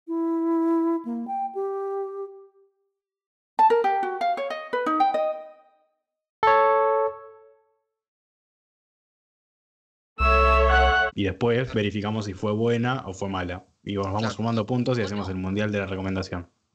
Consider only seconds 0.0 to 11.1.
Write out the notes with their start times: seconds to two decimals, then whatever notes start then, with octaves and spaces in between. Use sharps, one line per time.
0.08 E4
1.05 A#3
1.28 G5
1.55 G4
3.59 A5
3.70 A#4
3.84 G4
4.03 F#4
4.21 F5
4.37 C#5
4.50 D#5
4.73 B4
4.86 D#4
5.00 G5
5.14 D#5
6.43 A4 C#5
10.20 C2 A4 C#5 E5 E6
10.70 F#5 F#6